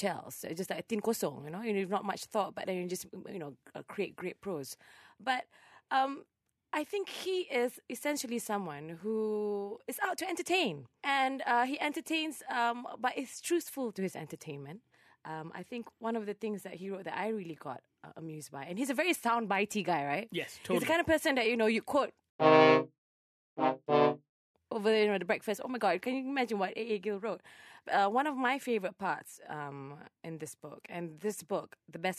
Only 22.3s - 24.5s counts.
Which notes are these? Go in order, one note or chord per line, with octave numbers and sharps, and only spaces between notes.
C3 D#3
C3 D#3
B2 D3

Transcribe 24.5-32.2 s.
over you know the breakfast. Oh my god, can you imagine what A. A. Gill wrote? Uh, one of my favorite parts um, in this book, and this book, The Best